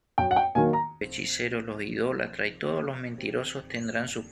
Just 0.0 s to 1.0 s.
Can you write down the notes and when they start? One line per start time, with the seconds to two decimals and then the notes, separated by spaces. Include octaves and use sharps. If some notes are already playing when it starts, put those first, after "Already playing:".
0.18 F#2 G5
0.31 F#5
0.36 G5
0.55 D#3 F#3 A#3 G#5
0.73 A#5